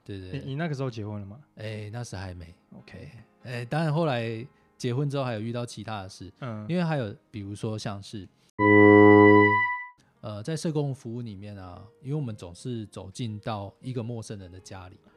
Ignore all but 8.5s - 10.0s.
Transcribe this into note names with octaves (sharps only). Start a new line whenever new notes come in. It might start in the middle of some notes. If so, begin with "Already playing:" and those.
G#2 B5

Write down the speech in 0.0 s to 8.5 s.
对对对，你你那个时候结婚了吗哎、那时还没？OK，哎、当然后来结婚之后还有遇到其他的事，嗯，因为还有比如说像是